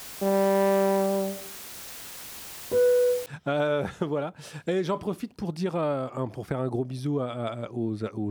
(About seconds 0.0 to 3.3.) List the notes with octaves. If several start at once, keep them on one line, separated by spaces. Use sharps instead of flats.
G3
B4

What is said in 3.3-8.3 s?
Euh, voilà. Et j'en profite pour dire, euh, pour faire un gros bisou à- à- aux, aux